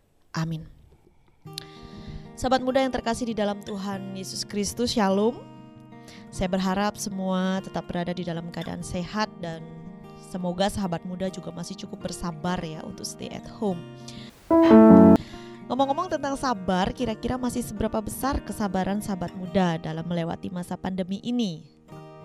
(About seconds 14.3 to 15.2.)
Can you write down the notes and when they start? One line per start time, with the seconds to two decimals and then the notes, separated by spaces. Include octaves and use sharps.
14.51 E4
14.71 A3
14.90 F#2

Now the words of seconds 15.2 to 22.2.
Ngomong-ngomong tentang sabar, kira-kira masih seberapa besar kesabaran sahabat muda dalam melewati masa pandemi ini?